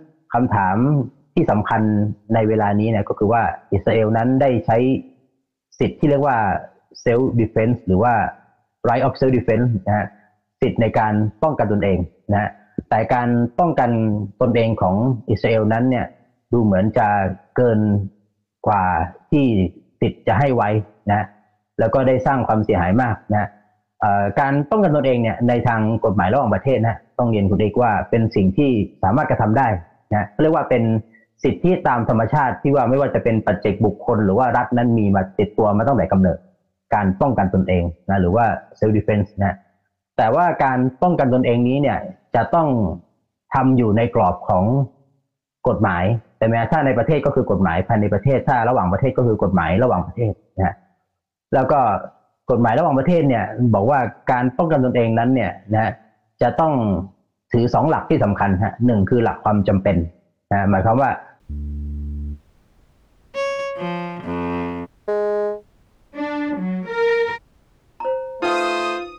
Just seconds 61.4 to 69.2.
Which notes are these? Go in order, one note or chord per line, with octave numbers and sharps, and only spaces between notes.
D2
C#5
F3
F2
G#3
D4
F#3
A#4
C5 A#5
A3 D#4 F4 B4 C5 G5 D#6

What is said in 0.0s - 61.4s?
คำถามที่สำคัญในเวลานี้เนี่ยก็คือว่าอิสราเอลนั้นได้ใช้สิทธิ์ที่เรียกว่า self defense หรือว่า right of self defense นะฮะ สิทธิ์ในการป้องกันตนเองนะแต่การป้องกันตนเองของอิสราเอลนั้นเนี่ยดูเหมือนจะเกินกว่าที่สิทธิ์จะให้ไว้นะแล้วก็ได้สร้างความเสียหายมากนะการป้องกันตนเองเนี่ยในทางกฎหมายระหว่างประเทศนะต้องเรียนคุณเอกว่าเป็นสิ่งที่สามารถกระทำได้นะเรียกว่าเป็นสิทธิตามธรรมชาติที่ว่าไม่ว่าจะเป็นปัจเจกบุคคล หรือว่ารัฐนั้นมีมาติดตัวมาตั้งแต่กำเนิดการป้องกันตนเองนะหรือว่า self defense นะ แต่ว่าการป้องกันตนเองนี้เนี่ยจะต้องทำอยู่ในกรอบของกฎหมายแต่แม้ถ้าในประเทศก็คือกฎหมายภายในประเทศถ้าระหว่างประเทศก็คือกฎหมายระหว่างประเทศนะแล้วก็กฎหมายระหว่างประเทศเนี่ย บอกว่าการป้องกันตนเองนั้นเนี่ยนะจะต้องถือสองหลักที่สำคัญฮะหนึ่งคือหลักความจำเป็นนะหมายความว่า